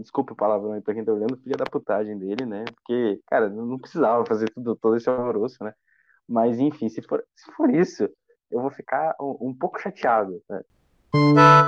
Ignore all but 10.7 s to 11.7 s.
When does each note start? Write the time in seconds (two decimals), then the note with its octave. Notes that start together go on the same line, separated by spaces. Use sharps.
11.14 D3 C6
11.36 A4 B4 E5